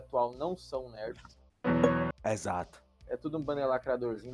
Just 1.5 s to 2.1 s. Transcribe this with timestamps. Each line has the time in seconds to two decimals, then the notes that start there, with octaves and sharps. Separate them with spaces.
1.64 E2 B2 F#3 B3
1.83 C#5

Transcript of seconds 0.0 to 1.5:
atual não são nerds.